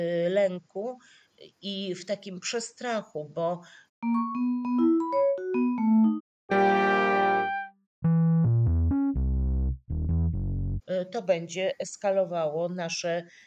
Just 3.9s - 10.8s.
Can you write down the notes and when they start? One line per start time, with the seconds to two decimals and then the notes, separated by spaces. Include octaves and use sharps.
4.03 A#3
4.14 C#6
4.35 B3
4.65 B3
4.79 E4
5.00 B5
5.13 C#5
5.38 F#4
5.54 B3
5.78 A3
6.04 D#4
6.51 A#1 A#2 G3 G4 G5
8.04 E3
8.44 A#2
8.66 E2
8.91 C#4
9.15 C2
9.90 D#1
10.09 E2
10.33 F#1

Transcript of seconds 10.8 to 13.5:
to będzie eskalowało nasze